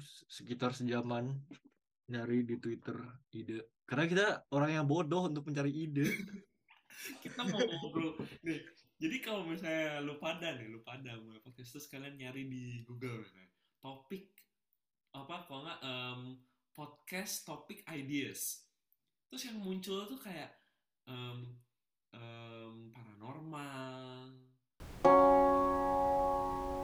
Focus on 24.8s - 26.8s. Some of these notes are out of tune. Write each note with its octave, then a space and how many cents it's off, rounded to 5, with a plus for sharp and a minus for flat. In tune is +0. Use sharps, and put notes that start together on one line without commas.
F#3 +0 C#4 +0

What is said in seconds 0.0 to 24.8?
sekitar sejaman nyari di Twitter ide. Karena kita orang yang bodoh untuk mencari ide. Kita mau ngobrol nih. Jadi kalau misalnya lu pada nih, lu pada mulai podcast terus kalian nyari di Google misalnya. Topik apa kalau nggak em, podcast topik ideas. Terus yang muncul tuh kayak em, em, paranormal,